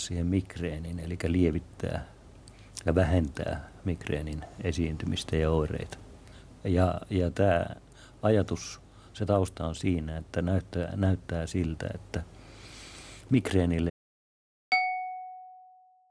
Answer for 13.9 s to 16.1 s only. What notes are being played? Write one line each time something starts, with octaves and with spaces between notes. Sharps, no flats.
F#5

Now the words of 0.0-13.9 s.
siihen migreenin, eli lievittää ja vähentää migreenin esiintymistä ja oireita. Ja, ja tämä ajatus se tausta on siinä, että näyttää, näyttää siltä, että migreenillä